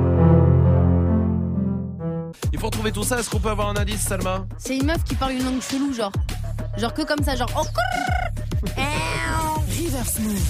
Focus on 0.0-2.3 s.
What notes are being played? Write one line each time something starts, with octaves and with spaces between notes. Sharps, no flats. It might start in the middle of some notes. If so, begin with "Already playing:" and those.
Already playing: F2 C3
E3
F3
A3
G3
E3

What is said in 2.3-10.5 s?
il faut retrouver tout ça. Est-ce qu'on peut avoir un indice, Salma? C'est une meuf qui parle une langue chelou, genre. Genre que comme ça, genre. Oh, Reverse Move.